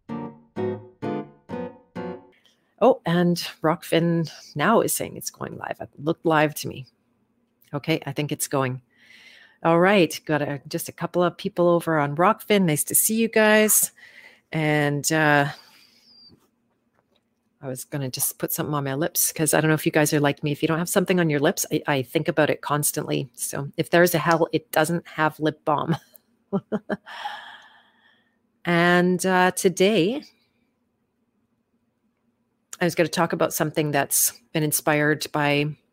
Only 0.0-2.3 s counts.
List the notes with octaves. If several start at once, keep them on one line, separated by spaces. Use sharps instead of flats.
F#2 D3 F3 A#3
G#2 F3 B3 D#4 F#4
D3 G#3 B3 F4
F#2 F3 B3
F#2 F3 B3